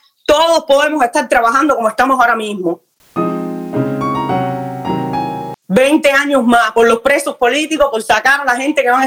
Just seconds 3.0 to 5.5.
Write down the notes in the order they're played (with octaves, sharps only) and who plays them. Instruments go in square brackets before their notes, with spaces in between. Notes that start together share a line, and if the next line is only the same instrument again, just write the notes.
[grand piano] F3 G#3 C4 D#4 D#6
C#3 G#3 C4 D#4
C#6
A#5
C3 F#3 C#4 F#5
C3 D#3 F#3 C4 A#5
G#5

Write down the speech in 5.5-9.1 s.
20 años más por los presos políticos, por sacar a la gente que van a